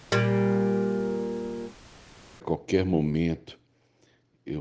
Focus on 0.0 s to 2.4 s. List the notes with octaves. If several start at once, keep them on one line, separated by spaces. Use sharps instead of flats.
A#2 G3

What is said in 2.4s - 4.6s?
qualquer momento eu